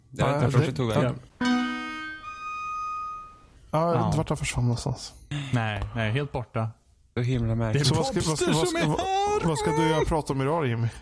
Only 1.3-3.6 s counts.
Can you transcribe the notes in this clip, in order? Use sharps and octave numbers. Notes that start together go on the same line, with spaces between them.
B3 D#4 F#5
D#6